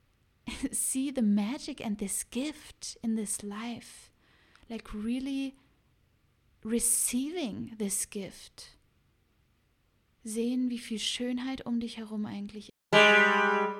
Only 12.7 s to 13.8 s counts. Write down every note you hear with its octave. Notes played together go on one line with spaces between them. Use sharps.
G3 G#3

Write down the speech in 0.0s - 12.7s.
see the magic and this gift in this life. Like really receiving this gift sehen, wie viel Schönheit um dich herum eigentlich